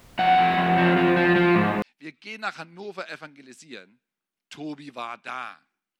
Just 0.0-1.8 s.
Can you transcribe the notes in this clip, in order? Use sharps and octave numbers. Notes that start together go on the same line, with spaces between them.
F2 F#5
F2
F2
F3
F3
F3
F3
G#2